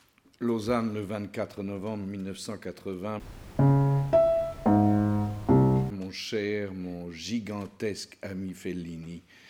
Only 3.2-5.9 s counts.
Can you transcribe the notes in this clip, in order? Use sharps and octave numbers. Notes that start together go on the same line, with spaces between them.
C#3
E5
G#2
C2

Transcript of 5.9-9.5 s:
mon cher, mon gigantesque ami Fellini